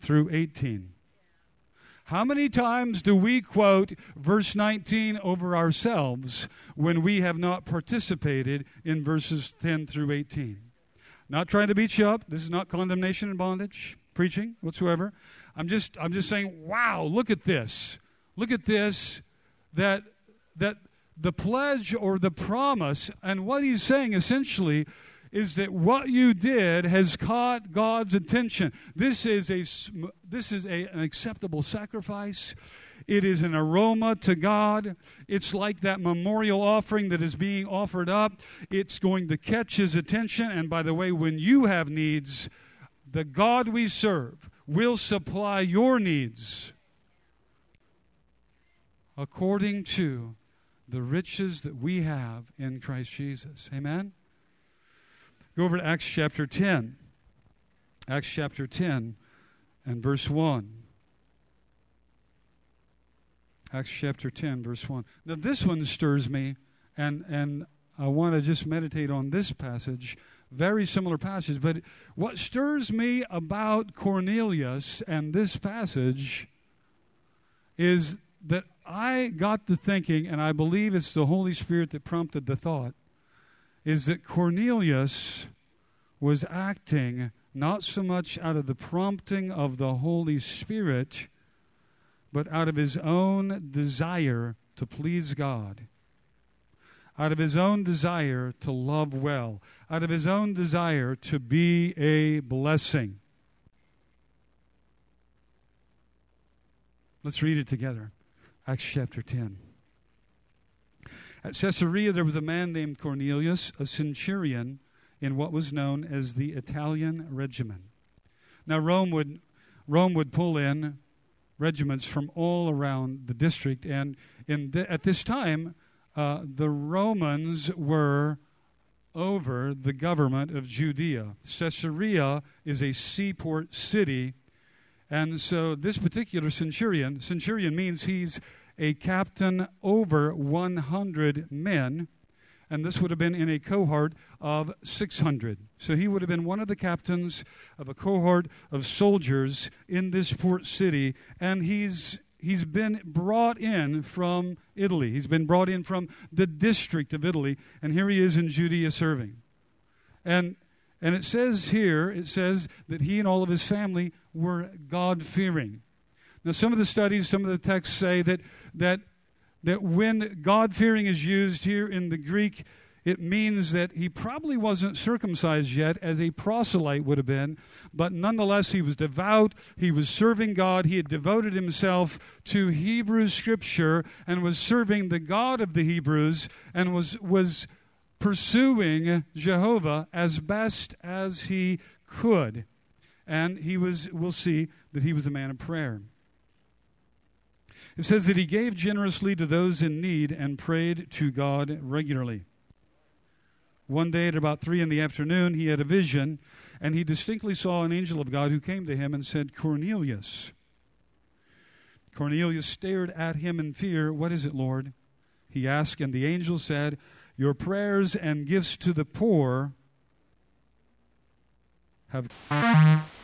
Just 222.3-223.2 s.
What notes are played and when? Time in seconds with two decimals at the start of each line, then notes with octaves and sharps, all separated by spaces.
222.51 D3
222.62 A#3
222.74 D#3